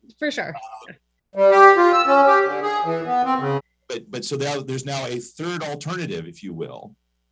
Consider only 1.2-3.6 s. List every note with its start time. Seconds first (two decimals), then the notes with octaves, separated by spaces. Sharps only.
1.36 G3
1.51 G4
1.77 F4
1.93 E6
2.07 C#4
2.27 G4
2.45 D3
2.62 G#4
2.85 E3
3.06 B3
3.25 C4
3.40 C#3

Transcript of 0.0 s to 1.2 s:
for sure. Uh,